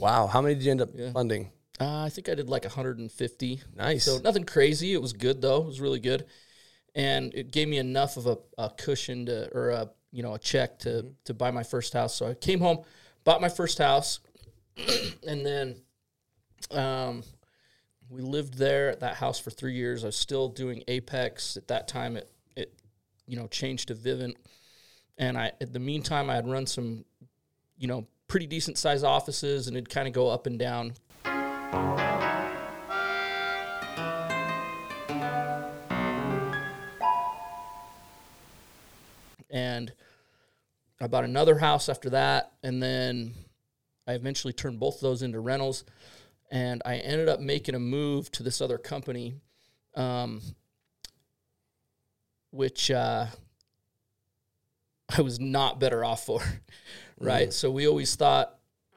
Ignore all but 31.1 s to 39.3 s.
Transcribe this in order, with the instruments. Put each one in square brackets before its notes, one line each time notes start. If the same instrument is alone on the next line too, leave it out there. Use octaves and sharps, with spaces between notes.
[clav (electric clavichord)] C#4 F4 G#4
F#2 C#3
F#3 G#3 G#4 D5 E5 A5
D#4 E4 F#4 C#5 E5
[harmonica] G4 F5
[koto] D#5
E3
C5
D#5
D5
D3
B3
[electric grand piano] B1
C#3
G4
G#6
[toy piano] F5 A5 B5